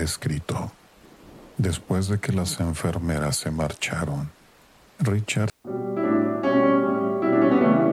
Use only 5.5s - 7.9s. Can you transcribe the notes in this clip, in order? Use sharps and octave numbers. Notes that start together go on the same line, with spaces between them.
B2 G3
E4
A2 F#3 D4
B2 G3 C#4
A2 G3
B2 G3 E4
D4
C#4
B3
C#3 E3 G3 A3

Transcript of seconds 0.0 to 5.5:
descrito. Después de que las enfermeras se marcharon, Richard